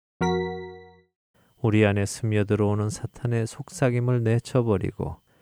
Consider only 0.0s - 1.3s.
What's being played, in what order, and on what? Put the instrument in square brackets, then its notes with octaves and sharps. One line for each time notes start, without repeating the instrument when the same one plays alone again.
[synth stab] F2 F#4 A#4 B6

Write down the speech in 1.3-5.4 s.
우리 안에 스며들어오는 사탄의 속삭임을 내쳐버리고